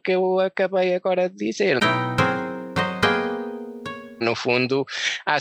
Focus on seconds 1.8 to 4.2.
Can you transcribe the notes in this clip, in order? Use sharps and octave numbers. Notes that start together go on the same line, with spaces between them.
B2 F#3 D#4 E4 G5 A#5
F#3 C4 G#4 A#4 C5
F#3 C5 D#5
A#3 B3 G#4 C5 D#5 G5
C#5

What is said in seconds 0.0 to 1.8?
que eu acabei agora de dizer.